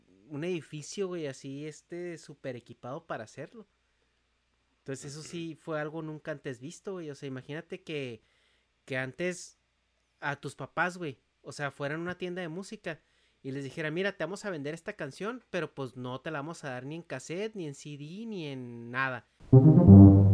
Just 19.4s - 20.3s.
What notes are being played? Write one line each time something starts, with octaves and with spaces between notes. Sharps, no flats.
C3
D#3
F3
G2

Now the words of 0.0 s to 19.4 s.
Un edificio, güey, así, este, súper equipado para hacerlo. Entonces eso sí fue algo nunca antes visto, güey. O sea, imagínate que, que antes a tus papás, güey, o sea, fueran una tienda de música y les dijera, mira, te vamos a vender esta canción, pero pues no te la vamos a dar ni en cassette, ni en CD, ni en nada.